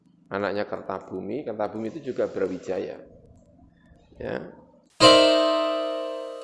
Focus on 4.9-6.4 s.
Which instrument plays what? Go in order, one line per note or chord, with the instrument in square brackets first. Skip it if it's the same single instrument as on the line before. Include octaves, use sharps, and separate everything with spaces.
[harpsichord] D#4 A#4 C5 D5 E5